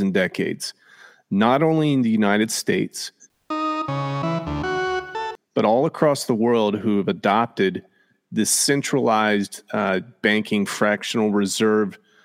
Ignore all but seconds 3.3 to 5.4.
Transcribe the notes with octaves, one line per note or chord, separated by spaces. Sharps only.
D#4
C#3
E3
D2
F#4
A4